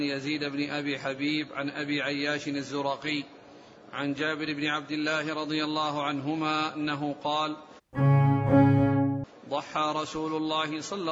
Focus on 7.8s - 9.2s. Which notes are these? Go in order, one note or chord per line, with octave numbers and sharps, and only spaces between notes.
A2 C#3 C#4
C#3 C#4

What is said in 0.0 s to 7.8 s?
يزيد بن أبي حبيب عن أبي عياش الزرقي عن جابر بن عبد الله رضي الله عنهما أنه قال